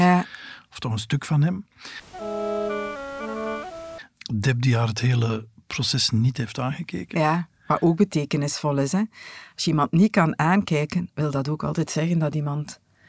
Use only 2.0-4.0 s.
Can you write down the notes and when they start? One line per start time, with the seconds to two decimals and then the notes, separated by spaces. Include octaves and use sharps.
2.13 F#4
2.19 G#3 E4
2.70 D4
2.96 C#4
3.20 A3 D4
3.27 C#4
3.35 D4
3.45 D4
3.63 F#4
3.71 E4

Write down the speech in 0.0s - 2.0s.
Ja. Of toch een stuk van hem.